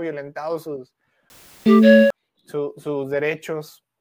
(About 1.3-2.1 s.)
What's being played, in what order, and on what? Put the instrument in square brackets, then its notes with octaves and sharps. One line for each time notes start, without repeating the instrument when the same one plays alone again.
[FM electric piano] A3 [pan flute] G4
[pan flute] C#5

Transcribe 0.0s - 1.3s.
violentado sus,